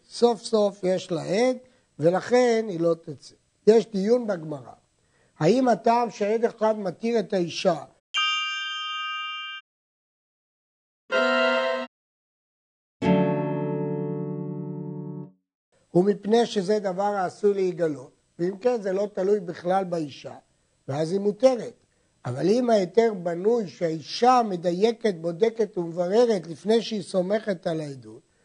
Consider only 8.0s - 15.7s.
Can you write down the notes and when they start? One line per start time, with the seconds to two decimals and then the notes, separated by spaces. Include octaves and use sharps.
8.14 D#6 G6 D7 F7 G7
11.12 B3 C5 E5 A#5 F6
13.02 D3 F3 F#3 A3 C#4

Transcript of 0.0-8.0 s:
סוף סוף יש לה עד, ולכן היא לא תצא. יש דיון בגמרא. האם הטעם שעד אחד מתיר את האישה